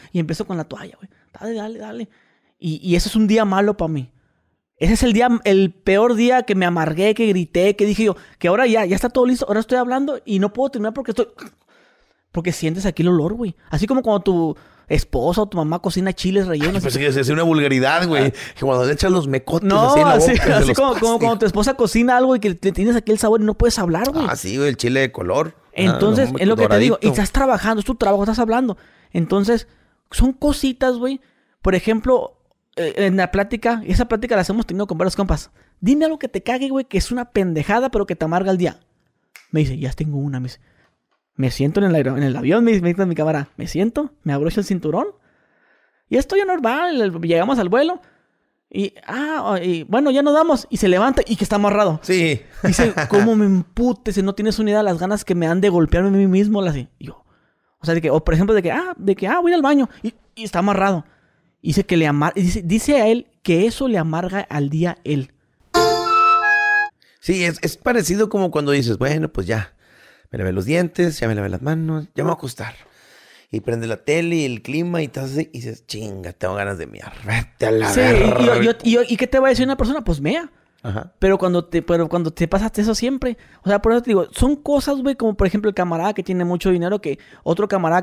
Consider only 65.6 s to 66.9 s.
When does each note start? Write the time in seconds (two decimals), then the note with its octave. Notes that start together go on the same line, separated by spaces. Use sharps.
65.75 F4 A4
66.06 E6
66.43 G#5